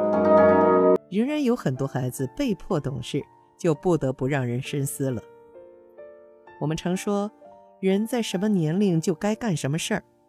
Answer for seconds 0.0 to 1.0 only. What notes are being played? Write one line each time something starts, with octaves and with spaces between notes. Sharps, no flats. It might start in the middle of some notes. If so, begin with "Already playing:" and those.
Already playing: G#2 F#3 G#4 B4
F#2 C#4
D#4
F#2 C#4
D#4
B2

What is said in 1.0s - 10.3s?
仍然有很多孩子被迫懂事，就不得不让人深思了。我们常说，人在什么年龄就该干什么事儿。